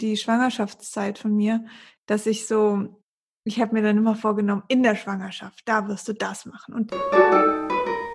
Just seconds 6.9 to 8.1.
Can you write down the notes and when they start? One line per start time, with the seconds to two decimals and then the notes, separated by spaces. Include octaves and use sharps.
6.92 C#5
7.12 F#4 G#4 A4 D5
7.32 D#4 A4 G5
7.70 B4
7.86 A#4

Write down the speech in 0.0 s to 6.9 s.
die Schwangerschaftszeit von mir, dass ich so ich habe mir dann immer vorgenommen, in der Schwangerschaft, da wirst du das machen und